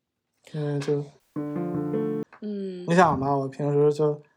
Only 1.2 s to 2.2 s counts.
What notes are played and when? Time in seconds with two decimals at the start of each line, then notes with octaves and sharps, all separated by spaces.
1.36 D3
1.56 F3
1.74 D3
1.93 A3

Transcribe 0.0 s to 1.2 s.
因为就